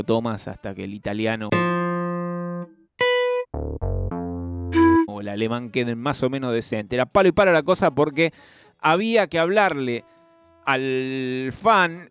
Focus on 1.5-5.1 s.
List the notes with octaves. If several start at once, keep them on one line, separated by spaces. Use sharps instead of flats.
F3
B4
D1
F#1
F2
E4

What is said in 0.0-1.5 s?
tomas hasta que el italiano